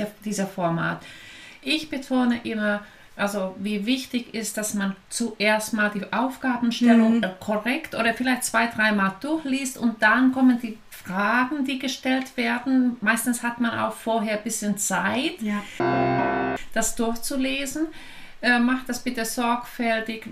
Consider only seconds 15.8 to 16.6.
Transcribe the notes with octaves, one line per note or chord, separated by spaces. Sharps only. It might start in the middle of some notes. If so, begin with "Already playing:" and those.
Already playing: C2 F4
C3
C2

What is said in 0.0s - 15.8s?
der, dieser Format. Ich betone immer, also wie wichtig ist, dass man zuerst mal die Aufgabenstellung mhm. korrekt oder vielleicht zwei, dreimal durchliest und dann kommen die Fragen, die gestellt werden. Meistens hat man auch vorher ein bisschen Zeit, ja.